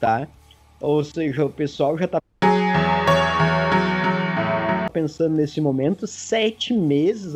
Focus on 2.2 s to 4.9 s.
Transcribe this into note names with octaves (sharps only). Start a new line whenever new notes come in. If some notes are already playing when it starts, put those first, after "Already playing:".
F#3 G#4
E2
E2 C#5
E2
F#3
F#3
A2
F#3